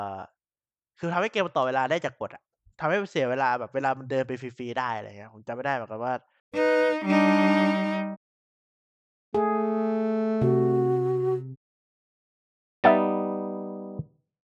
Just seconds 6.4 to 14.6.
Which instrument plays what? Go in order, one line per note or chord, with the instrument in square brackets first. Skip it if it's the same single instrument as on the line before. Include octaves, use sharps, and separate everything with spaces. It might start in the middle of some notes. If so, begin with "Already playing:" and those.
[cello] D#4 [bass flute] B4
[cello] G3 D#4 [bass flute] D4
[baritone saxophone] A3 [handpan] G#4
[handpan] C3 [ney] F#4
[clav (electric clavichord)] G3 B3 D#4 [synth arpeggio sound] E5 F#5 A6